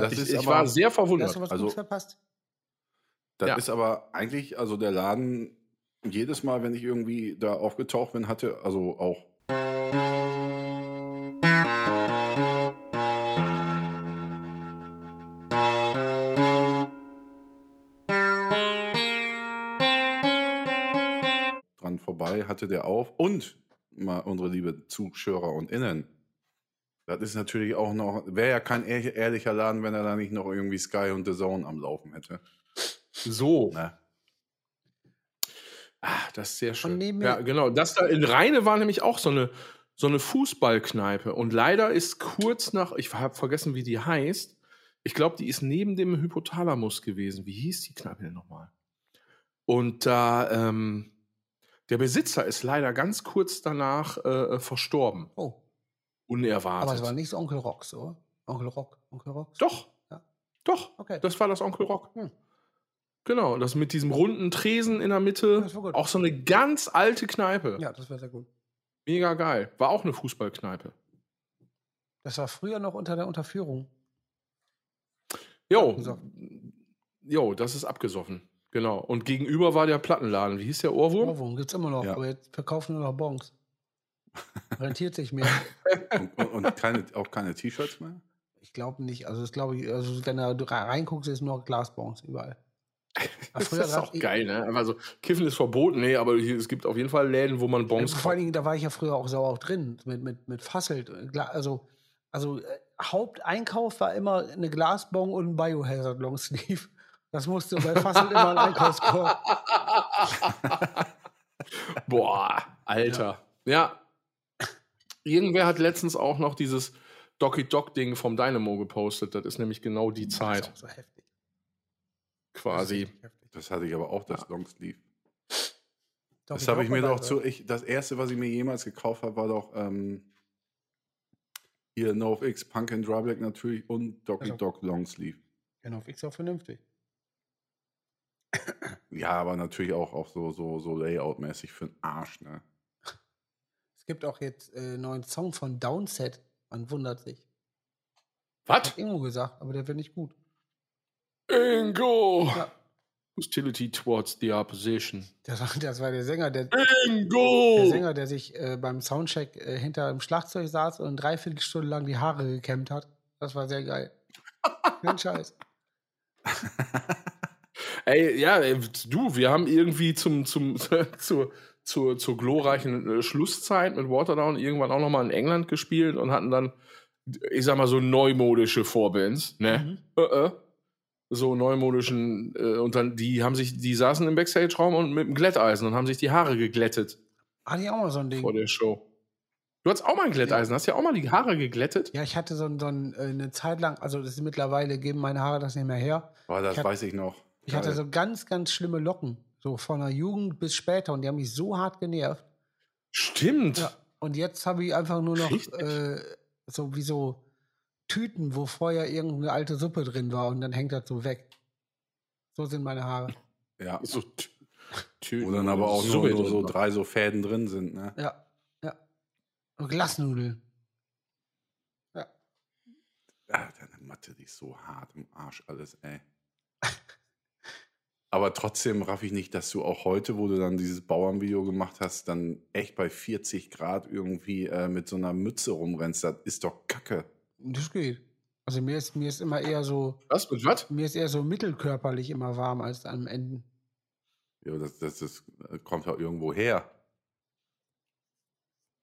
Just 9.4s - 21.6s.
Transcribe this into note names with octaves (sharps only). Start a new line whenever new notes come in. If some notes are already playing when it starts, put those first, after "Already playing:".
C3
C#3
E3
A#2
G#2
A#2
C#3
A#2
E2
A#2
C3
C#3
G3
G#3
A#3
C4
C#4
C4
C#4
C4